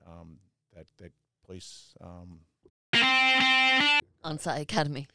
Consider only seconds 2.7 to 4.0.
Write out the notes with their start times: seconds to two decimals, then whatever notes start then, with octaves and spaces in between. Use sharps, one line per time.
2.95 A#3
3.01 C4
3.41 C4
3.81 D4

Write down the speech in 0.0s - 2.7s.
Um, that that place um,